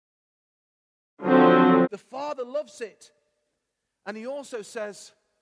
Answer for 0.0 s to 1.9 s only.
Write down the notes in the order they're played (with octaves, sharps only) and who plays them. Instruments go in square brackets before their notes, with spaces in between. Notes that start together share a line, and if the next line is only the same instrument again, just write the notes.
[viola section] D3 F3 F#3 C4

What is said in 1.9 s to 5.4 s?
The Father loves it. And He also says,